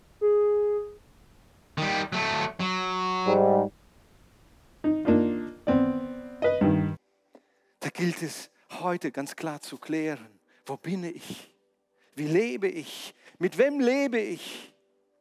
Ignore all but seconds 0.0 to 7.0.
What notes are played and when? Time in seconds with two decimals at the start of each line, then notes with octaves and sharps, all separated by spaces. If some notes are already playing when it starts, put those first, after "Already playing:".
0.21 G#4
1.78 D#3 G3
2.12 F#3 A3
2.60 F#3
3.25 G#2 G3
4.84 D#4
5.05 A#3 D4 D#4 F4
5.67 B3 C4 D5
6.42 B4 D#5
6.61 G2 D#3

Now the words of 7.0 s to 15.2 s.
Da gilt es heute ganz klar zu klären, wo bin ich? Wie lebe ich? Mit wem lebe ich?